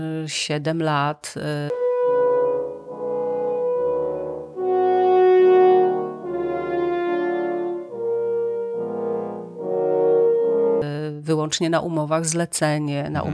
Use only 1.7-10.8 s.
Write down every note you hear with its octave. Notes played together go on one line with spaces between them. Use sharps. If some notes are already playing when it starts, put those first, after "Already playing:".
Already playing: B4
D2 C#3 E3
F2 D3 F3 G#3 B4
D#2 D3 F#3
A#2 G3 C4 F#4
C3 D#3 G3 A#3
D#2 C#3 F#3 F4
D3 F#3 A3 D4
A#2 G3 A#3 A#4
A#2 F3 G#3 B3
C3 D#3 F#3 A#3 D#4 A#4
A2 F3 G#3 C#4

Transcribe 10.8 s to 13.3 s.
wyłącznie na umowach zlecenie, na mhm.